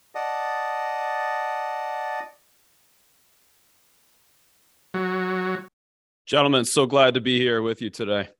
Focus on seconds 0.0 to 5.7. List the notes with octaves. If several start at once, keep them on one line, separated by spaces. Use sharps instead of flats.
D5 D#5 F#5 A5 D#6
F#3